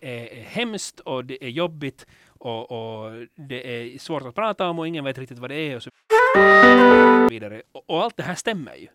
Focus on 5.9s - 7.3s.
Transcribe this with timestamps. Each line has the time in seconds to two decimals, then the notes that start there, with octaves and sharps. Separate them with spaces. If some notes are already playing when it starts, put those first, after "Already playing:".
6.10 A4
6.18 B4
6.26 C5
6.34 G3 D#5
6.63 B3
6.77 C5
6.81 B4
6.91 A4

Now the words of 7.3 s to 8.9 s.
vidare. Och, och allt det här stämmer ju.